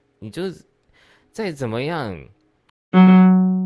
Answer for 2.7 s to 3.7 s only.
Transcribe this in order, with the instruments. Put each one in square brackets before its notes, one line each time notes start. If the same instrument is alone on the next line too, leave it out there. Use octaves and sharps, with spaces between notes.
[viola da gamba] F#3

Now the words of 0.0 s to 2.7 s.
你就是再怎么样，